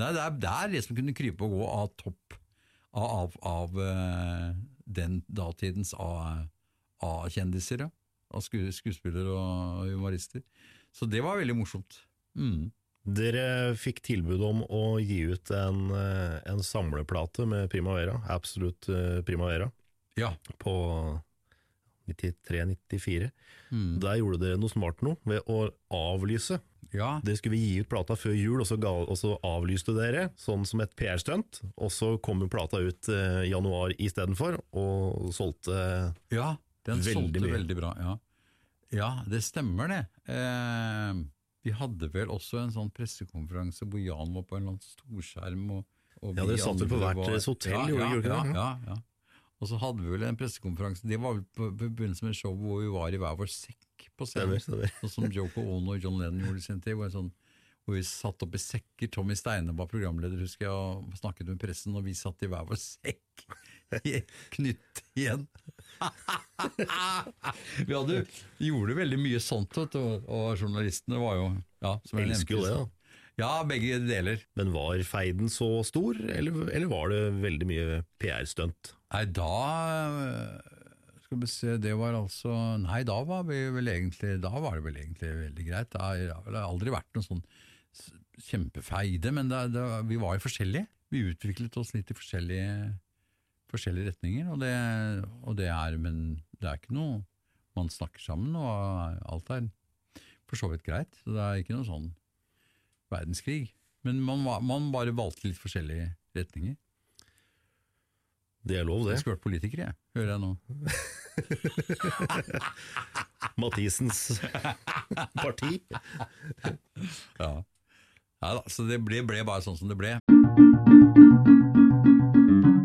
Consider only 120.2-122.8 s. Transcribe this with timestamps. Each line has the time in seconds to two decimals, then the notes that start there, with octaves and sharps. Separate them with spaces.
120.29 A#3 D4
120.44 A#2
120.57 A#3 D4
120.73 A#2
120.87 A#3 D4
121.01 A#2
121.16 D4
121.21 A#3
121.31 B2
121.46 A#3 C#4
121.61 B2
121.75 A#3 C#4
121.90 B2
122.04 A#3 C#4
122.19 B2
122.34 A#3 C#4
122.48 G2
122.63 D3 F#3 C#4